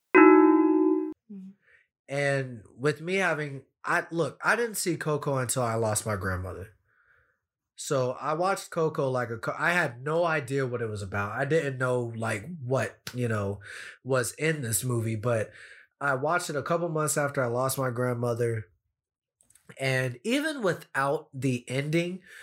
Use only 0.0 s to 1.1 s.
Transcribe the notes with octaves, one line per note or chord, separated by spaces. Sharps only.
D#4 E4 F#4